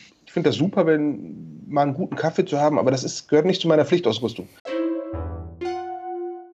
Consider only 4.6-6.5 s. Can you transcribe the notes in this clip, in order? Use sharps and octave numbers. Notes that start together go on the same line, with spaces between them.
D#4 E4 C5 C#5 E5
G1 E2 E3
F4 F#5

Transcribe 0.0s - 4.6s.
ich finde das super, wenn mal einen guten Kaffee zu haben, aber das ist, gehört nicht zu meiner Pflichtausrüstung.